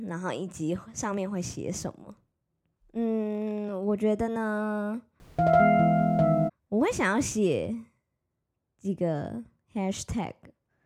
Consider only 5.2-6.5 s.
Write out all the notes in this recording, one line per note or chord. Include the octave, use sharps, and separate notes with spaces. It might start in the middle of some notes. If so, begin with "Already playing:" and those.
E3 F5
E5
F5
G#3 B3
E3
G#3 B3
D#3 E5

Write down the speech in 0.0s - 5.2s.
然后以及上面会写什么？嗯，我觉得呢，